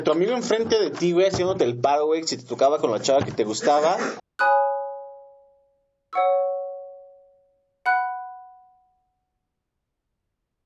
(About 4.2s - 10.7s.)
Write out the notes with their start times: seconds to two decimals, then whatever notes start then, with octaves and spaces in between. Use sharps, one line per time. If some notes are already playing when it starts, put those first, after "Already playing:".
4.39 C#5 G#5 B5 D#6 F#6
6.13 C#5 F#5 C#6 E6
7.86 F#5 B5 F#6